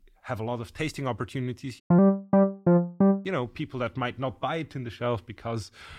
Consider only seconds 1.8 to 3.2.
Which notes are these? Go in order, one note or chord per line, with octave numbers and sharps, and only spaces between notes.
F3
G3
G3
F3
G3